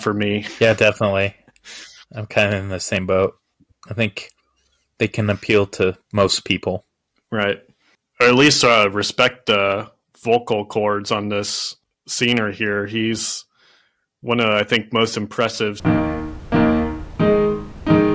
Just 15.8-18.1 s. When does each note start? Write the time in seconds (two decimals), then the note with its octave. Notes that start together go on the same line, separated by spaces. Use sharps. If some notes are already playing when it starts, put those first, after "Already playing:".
15.85 D#2 D#3 A#3
16.52 D#2 D#3 A#3
17.19 D#3 G#3 D#4
17.86 D#3 G#3 D#4